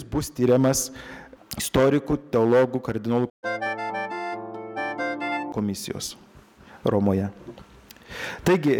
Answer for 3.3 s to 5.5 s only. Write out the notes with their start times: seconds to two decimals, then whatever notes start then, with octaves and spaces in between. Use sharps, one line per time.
3.44 A2 C5 F5
3.61 A4 D5 G5
3.77 F5 A5
3.89 G3 D5 G5
4.10 F4 F5 A5
4.32 A2
4.54 A4
4.76 D3 D5 G5
4.98 D4 C5 F5
5.20 F3 F5 A5
5.32 A5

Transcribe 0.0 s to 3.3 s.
bus tyriamas istorikų, teologų, kardinolų